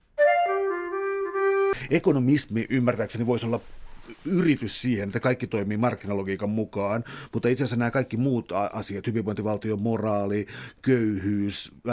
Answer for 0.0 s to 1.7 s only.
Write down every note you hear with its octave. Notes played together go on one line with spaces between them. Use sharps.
D5
F5
G4
F4
G4
F4
G4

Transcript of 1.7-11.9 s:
ekonomismi ymmärtääkseni voisi olla yritys siihen, että kaikki toimii markkinalogiikan mukaan, mutta itse asiassa nämä kaikki muut asiat, hyvinvointivaltion moraali, köyhyys,